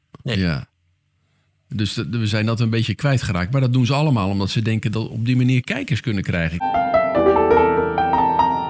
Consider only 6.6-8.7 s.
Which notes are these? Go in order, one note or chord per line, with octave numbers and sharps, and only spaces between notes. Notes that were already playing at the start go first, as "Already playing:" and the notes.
Already playing: G5 A5
F5
E5
E2 E3 G3 D5
G4
A4
A#4
A4
A#4
G5
A#5
A5
A#5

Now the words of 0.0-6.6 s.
Nee. Ja. Dus we zijn dat een beetje kwijtgeraakt. Maar dat doen ze allemaal omdat ze denken dat op die manier kijkers kunnen krijgen.